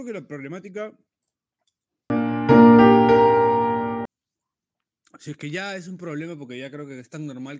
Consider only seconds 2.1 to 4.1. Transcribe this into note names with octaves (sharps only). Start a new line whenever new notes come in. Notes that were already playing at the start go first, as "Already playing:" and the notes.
Already playing: A#2 A#3 D4
A#2 A#3 D4 A#4
G4
A#4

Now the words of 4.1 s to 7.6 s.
si es que ya es un problema, porque ya creo que es tan normal